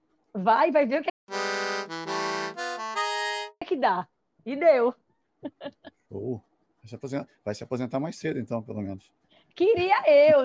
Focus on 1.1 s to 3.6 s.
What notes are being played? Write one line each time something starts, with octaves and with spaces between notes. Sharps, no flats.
G3 G#3 B3
E3
E3 G3 A3
B3 F4
A3
G#4 D#5 A#5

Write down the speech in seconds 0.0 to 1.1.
vai, vai ver o que